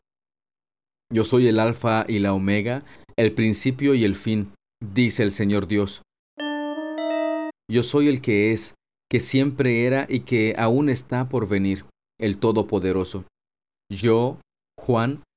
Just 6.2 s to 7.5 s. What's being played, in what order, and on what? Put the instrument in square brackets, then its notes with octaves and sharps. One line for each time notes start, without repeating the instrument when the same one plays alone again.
[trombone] D4 [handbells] D5
[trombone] D#4
[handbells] E5
D#5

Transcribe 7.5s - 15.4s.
Yo soy el que es, que siempre era y que aún está por venir, el Todopoderoso. Yo, Juan,